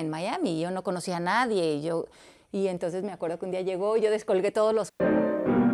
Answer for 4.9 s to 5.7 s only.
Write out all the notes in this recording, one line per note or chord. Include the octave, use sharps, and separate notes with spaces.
F#3 A3 C4 D#4 C5 D5
B2 G3 A#3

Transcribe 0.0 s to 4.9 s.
en Miami, yo no conocía a nadie, y yo... Y entonces me acuerdo que un día llegó, yo descolgué todos los